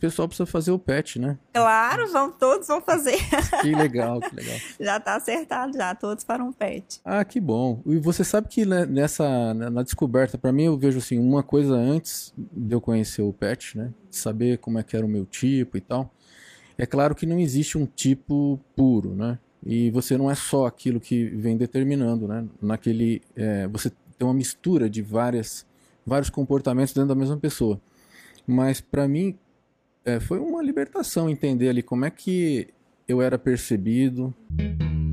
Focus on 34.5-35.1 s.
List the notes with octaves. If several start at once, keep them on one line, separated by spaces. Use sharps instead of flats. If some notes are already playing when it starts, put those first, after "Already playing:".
Already playing: D#2
E3 G#3
D#2 E3